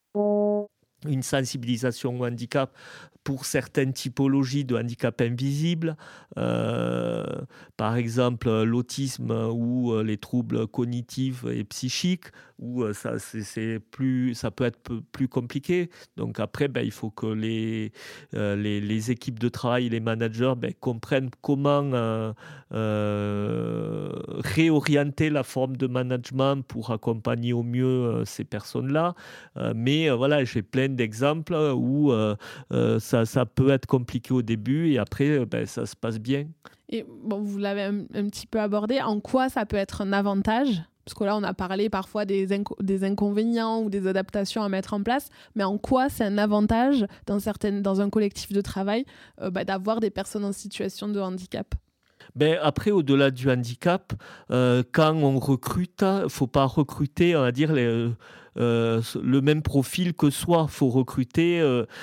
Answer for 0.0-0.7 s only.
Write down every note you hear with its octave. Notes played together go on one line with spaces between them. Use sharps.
G#3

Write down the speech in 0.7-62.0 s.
une sensibilisation au handicap pour certaines typologies de handicap invisibles, euh, par exemple l'autisme ou les troubles cognitifs et psychiques, où euh, ça, c'est plus, ça peut être plus compliqué. Donc après, ben, il faut que les, euh, les, équipes de travail, les managers ben, comprennent comment réorienter la forme de management pour accompagner au mieux ces personnes-là. mais voilà, j'ai plein d'exemples où ça peut être compliqué au début et après, euh, ben, ça se passe bien. Et vous l'avez un, petit peu abordé. En quoi ça peut être un avantage? Parce que là, on a parlé parfois des, inconvénients ou des adaptations à mettre en place, mais en quoi c'est un avantage dans, un collectif de travail euh, bah, d'avoir des personnes en situation de handicap? Ben après, au-delà du handicap, euh, quand on recrute, il faut pas recruter, on va dire, les, euh, le même profil que soi. Il faut recruter euh,